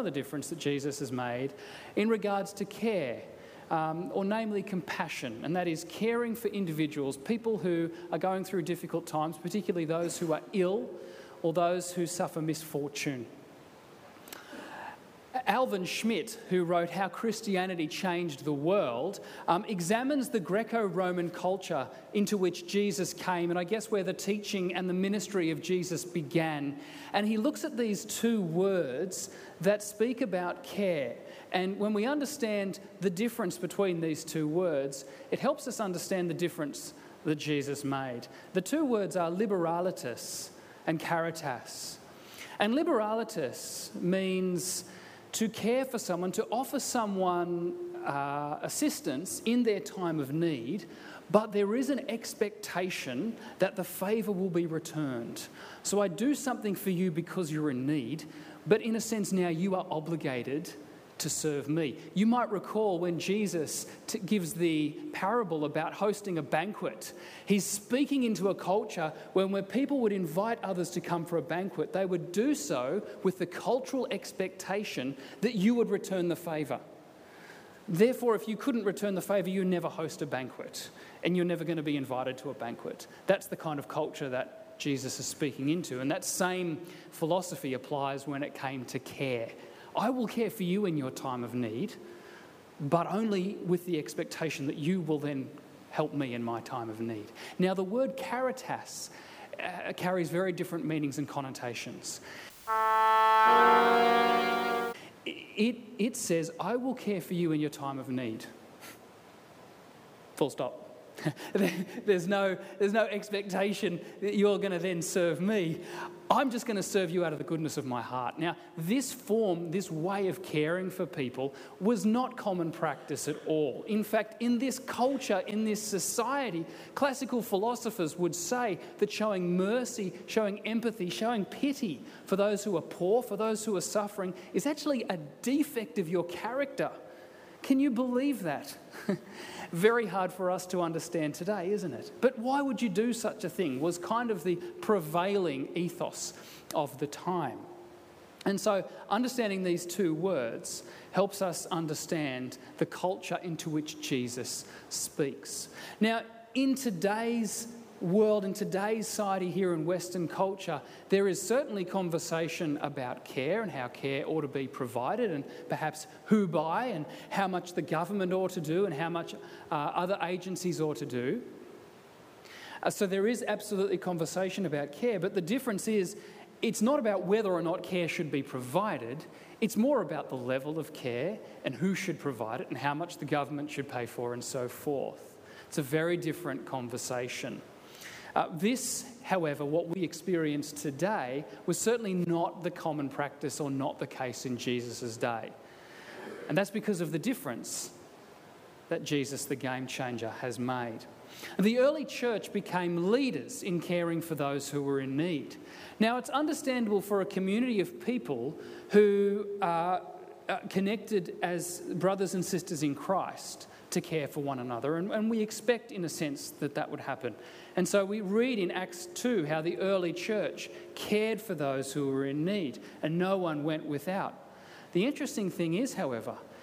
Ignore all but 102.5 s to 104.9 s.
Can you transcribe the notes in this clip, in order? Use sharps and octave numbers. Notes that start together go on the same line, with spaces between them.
A3
G2 F#3 A#3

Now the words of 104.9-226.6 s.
It, it says, I will care for you in your time of need. Full stop. there's, no, there's no expectation that you're going to then serve me. I'm just going to serve you out of the goodness of my heart. Now, this form, this way of caring for people, was not common practice at all. In fact, in this culture, in this society, classical philosophers would say that showing mercy, showing empathy, showing pity for those who are poor, for those who are suffering, is actually a defect of your character. Can you believe that? Very hard for us to understand today, isn't it? But why would you do such a thing? Was kind of the prevailing ethos of the time. And so, understanding these two words helps us understand the culture into which Jesus speaks. Now, in today's world, in today's society here in Western culture, there is certainly conversation about care and how care ought to be provided, and perhaps who by, and how much the government ought to do, and how much uh, other agencies ought to do. Uh, so there is absolutely conversation about care, but the difference is it's not about whether or not care should be provided, it's more about the level of care and who should provide it and how much the government should pay for and so forth. It's a very different conversation. Uh, this, however, what we experience today was certainly not the common practice or not the case in Jesus' day. And that's because of the difference that Jesus, the game changer, has made. The early church became leaders in caring for those who were in need. Now, it's understandable for a community of people who are connected as brothers and sisters in Christ to care for one another. And, and, we expect, in a sense, that that would happen. And so we read in Acts 2 how the early church cared for those who were in need, and no one went without. The interesting thing is, however,